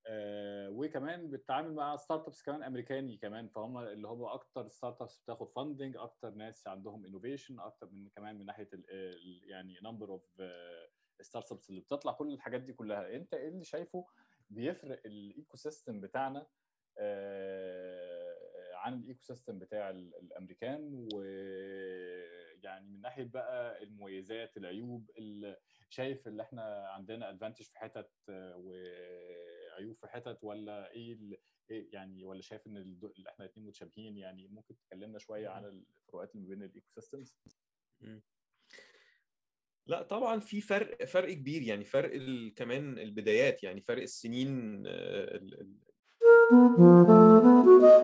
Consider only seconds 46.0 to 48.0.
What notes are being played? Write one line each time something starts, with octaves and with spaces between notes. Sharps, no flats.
A#4
B3
F3
A3
B3
F#4
D#5